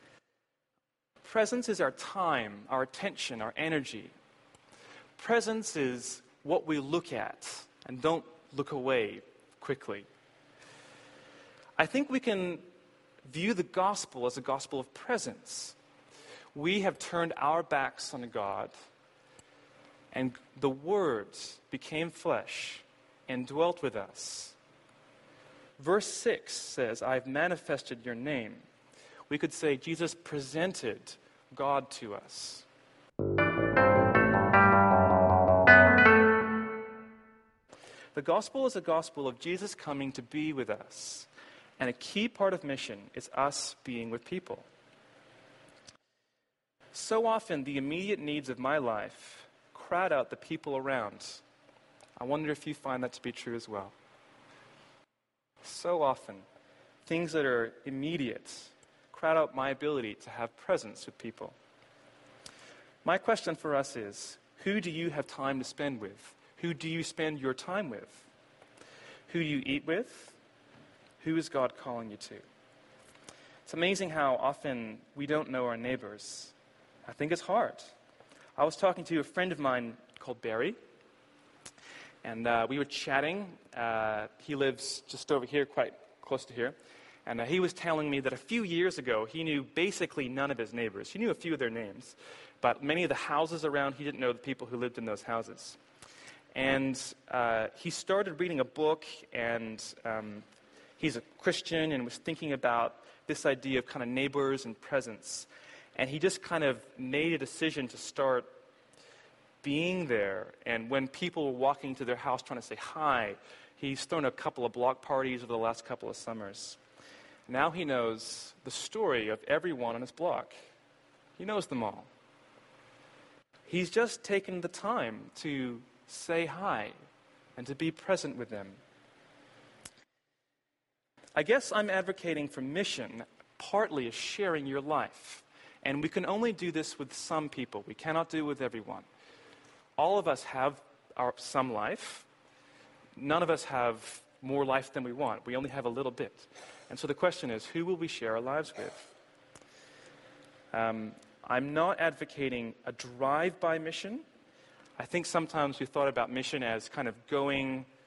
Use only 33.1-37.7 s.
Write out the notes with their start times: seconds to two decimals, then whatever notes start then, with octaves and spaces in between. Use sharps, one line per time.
33.19 G1
33.38 E3 D4 D5
33.58 A1
33.77 G2 C4 C5
33.96 A1
34.15 A1 A3 A4
34.34 G2
34.53 G2 G3 G4
34.72 G2
34.91 F#2
35.10 F#2
35.30 F#2
35.48 F#2
35.67 F#2 B3 B4
35.87 A3
35.98 B4
36.05 A3 A4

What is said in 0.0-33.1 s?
Presence is our time, our attention, our energy. Presence is what we look at and don't look away quickly. I think we can view the gospel as a gospel of presence. We have turned our backs on God and the Word became flesh and dwelt with us. Verse 6 says, I've manifested your name. We could say Jesus presented God to us.